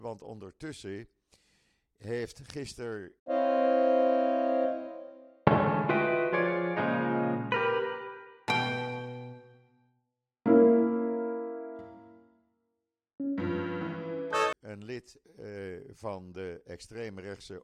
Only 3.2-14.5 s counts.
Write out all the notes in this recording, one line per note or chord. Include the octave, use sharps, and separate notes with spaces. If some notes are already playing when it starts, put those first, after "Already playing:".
C4 E4 C5 C#5 D#5 F5
D3 E3 G#3 A3 C#4
F4 F#4 B4 D#5 E5 G5
F3 F4 G#4 C#5 D5
A#2 C#3 F3 G#3 D#4
G4 A#4 B4
B2 G5
A#3 C#4 E4
C#4
G2 F3
E3
A4 C#5 D#5 G6